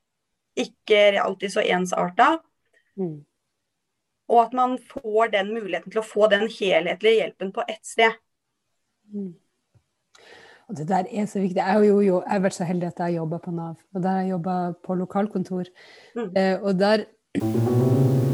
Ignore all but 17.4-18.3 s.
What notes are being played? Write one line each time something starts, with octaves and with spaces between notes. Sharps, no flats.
A2
A#2
B2
C3
C#3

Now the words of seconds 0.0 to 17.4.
ikke alltid så ensarta. Mm. Og at man får den muligheten til å få den helhetlige hjelpen på ett sted. Mm. Og det der er så viktig. Jeg har jo, jo jeg har vært så heldig at jeg jobba på Nav, og der har jeg jobba på lokalkontor. Mm. Eh, og der